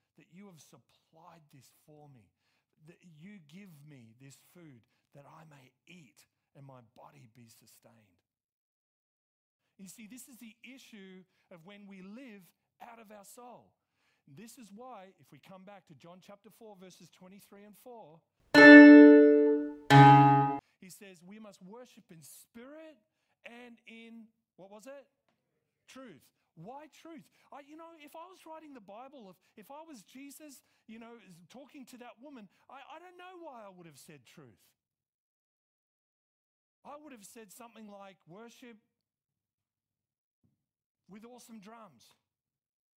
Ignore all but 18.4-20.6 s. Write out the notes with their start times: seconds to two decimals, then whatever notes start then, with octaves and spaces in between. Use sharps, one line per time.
18.54 D4 A4
19.90 C#3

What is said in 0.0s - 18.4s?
that you have supplied this for me, that you give me this food that I may eat and my body be sustained. You see, this is the issue of when we live out of our soul. This is why, if we come back to John chapter 4, verses 23 and 4,